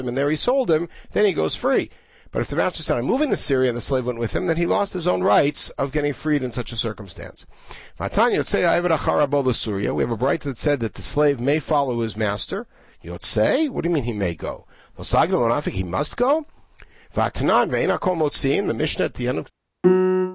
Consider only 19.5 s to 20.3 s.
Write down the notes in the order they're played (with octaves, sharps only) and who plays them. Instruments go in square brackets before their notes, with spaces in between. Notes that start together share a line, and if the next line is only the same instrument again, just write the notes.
[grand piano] F#3